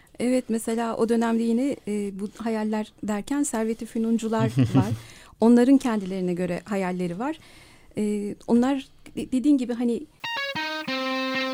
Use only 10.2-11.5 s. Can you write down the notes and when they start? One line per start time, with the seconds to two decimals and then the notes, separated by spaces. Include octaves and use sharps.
10.24 A#5
10.37 C#5
10.56 D#4
10.88 C4
11.35 C4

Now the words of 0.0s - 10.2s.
Evet mesela o dönemde yine e, bu hayaller derken serveti fünuncular var. Onların kendilerine göre hayalleri var. E, onlar dediğin gibi hani